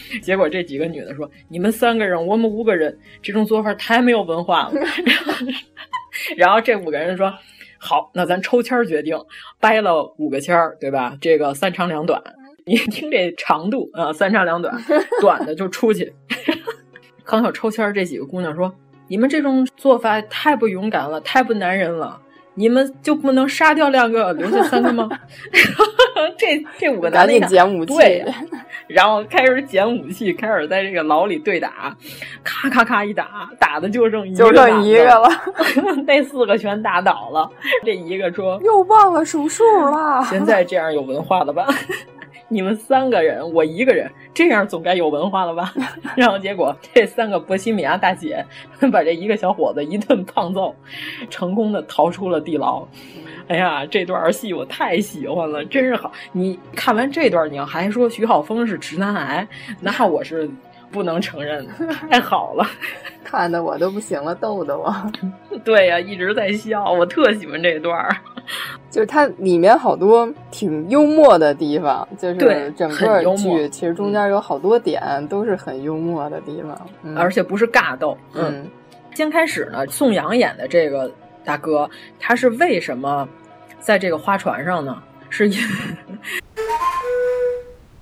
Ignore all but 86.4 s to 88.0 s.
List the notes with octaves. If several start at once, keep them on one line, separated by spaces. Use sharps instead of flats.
A4
A#5
C6
C6
B4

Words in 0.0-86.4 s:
结果这几个女的说：“你们三个人，我们五个人，这种做法太没有文化了。”然后这五个人说。好，那咱抽签决定，掰了五个签儿，对吧？这个三长两短，你听这长度啊，三长两短，短的就出去。刚要抽签儿，这几个姑娘说：“你们这种做法太不勇敢了，太不男人了，你们就不能杀掉两个，留下三个吗？”这这五个男的捡武器，对，然后开始捡武器，开始在这个牢里对打，咔咔咔一打，打的就剩一个，就剩一个了，那四个全打倒了。这一个说 又忘了数数了。现在这样有文化了吧？你们三个人，我一个人，这样总该有文化了吧？然后结果这三个波西米亚大姐把这一个小伙子一顿胖揍，成功的逃出了地牢。哎呀，这段戏我太喜欢了，真是好！你看完这段，你要还说徐浩峰是直男癌，那我是不能承认的。太好了，看的我都不行了，逗的我。对呀、啊，一直在笑，我特喜欢这段。就是它里面好多挺幽默的地方，就是整个剧其实中间有好多点都是很幽默的地方，嗯、而且不是尬逗。嗯，先开始呢，宋阳演的这个大哥，他是为什么在这个花船上呢？是因为